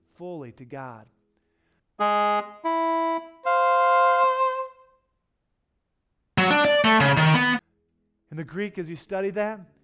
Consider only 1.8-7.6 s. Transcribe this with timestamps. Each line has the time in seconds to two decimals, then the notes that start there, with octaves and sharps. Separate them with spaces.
2.00 G#3 G#4
2.64 E4
3.46 C5 F5
6.38 F#3
6.50 D4
6.65 D5
6.85 A3
7.00 C#3
7.17 D#3
7.34 B3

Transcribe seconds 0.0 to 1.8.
fully to God.